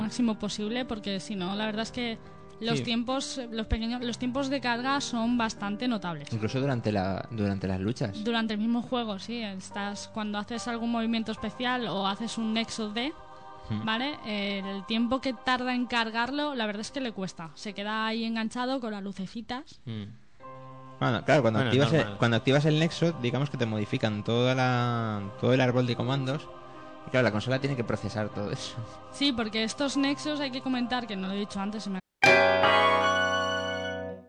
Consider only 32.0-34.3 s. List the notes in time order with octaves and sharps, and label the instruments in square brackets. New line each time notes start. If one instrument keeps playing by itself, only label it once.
[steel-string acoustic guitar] F#2 B3 [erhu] G4 [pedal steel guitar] G5 G#5
[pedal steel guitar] D#4 G#4 B4 [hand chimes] G#5 D6 F6 [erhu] C#6
[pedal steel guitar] C#6 [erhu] F#6